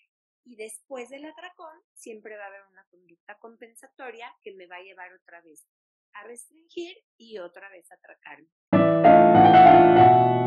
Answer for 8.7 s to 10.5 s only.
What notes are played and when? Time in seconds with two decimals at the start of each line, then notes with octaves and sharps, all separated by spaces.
8.73 E3 D5 E5
9.04 A3 D4 F4 D#5 F5
9.35 E3 F#5
9.44 G5
9.53 E5 F#5
9.65 A3 D4 F4 F5 G5
9.96 B2 E5 F#5